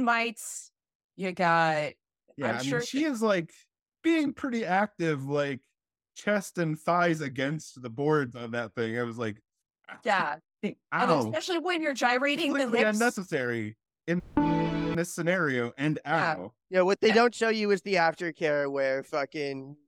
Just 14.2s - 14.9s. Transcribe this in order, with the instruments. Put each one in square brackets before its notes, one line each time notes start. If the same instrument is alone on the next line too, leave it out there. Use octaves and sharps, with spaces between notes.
[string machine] E3 A3 E4 B4 [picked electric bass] D4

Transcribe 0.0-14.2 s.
mites, you got Yeah, I'm i mean, sure she is like being pretty active, like chest and thighs against the boards on that thing. I was like, yeah, ah, and ow, especially when you're gyrating the completely lips. unnecessary in